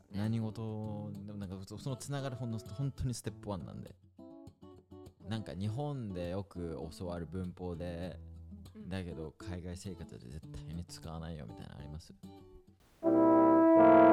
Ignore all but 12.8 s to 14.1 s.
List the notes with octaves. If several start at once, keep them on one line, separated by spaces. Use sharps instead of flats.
A#2 G3 C4 E4
A2 F3 A#3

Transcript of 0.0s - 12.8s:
何事でもなんかそそのつながるほんの本当にステップ1なんで。なんか日本でよく教わる文法でうんだけど海外生活で絶対に使わないよみたいなのあります？